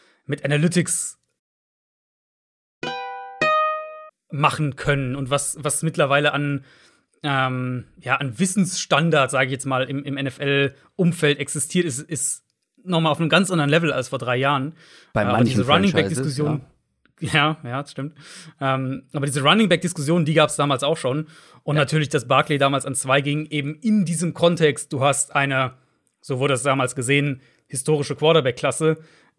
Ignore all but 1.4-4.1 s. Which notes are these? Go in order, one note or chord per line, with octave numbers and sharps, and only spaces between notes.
B4 G5
D#5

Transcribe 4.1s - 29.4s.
machen können und was, was mittlerweile an ähm, ja, an Wissensstandard, sage ich jetzt mal, im, im NFL-Umfeld existiert, ist, ist nochmal auf einem ganz anderen Level als vor drei Jahren. Bei manchen diese Running Back-Diskussion. Ja. ja, ja, das stimmt. Ähm, aber diese Running Back-Diskussion, die gab es damals auch schon. Und ja. natürlich, dass Barkley damals an zwei ging, eben in diesem Kontext, du hast eine, so wurde es damals gesehen, historische Quarterback-Klasse.